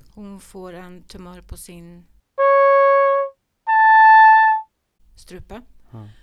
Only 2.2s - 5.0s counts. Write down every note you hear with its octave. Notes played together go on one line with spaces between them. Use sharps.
C#5
A5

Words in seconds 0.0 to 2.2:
Hon får en tumör på sin